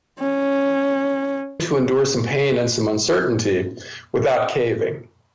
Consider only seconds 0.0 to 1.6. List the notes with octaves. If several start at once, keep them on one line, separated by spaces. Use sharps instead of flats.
C#4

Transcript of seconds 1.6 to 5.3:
to endure some pain and some uncertainty without caving.